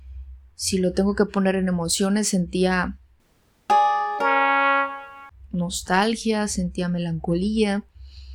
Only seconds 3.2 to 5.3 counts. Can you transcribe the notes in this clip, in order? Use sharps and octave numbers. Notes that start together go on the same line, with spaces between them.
G#4 D5
C#4 A#4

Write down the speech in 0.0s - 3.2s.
Si lo tengo que poner en emociones, sentía